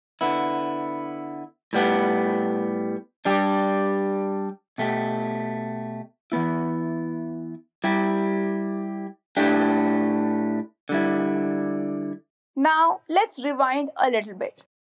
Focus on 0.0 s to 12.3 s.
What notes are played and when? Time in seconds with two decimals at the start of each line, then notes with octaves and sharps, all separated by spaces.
0.21 D3 B3 E4
1.73 A2 G3 B3 G4
3.25 G3 D4 G4
4.78 B2 A3 G4
6.32 E3 B3 E4
7.84 G3 E4 G4
9.37 A2 A3 D4 G4
10.89 D3 G3 E4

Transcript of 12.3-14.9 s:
Now, let's rewind a little bit.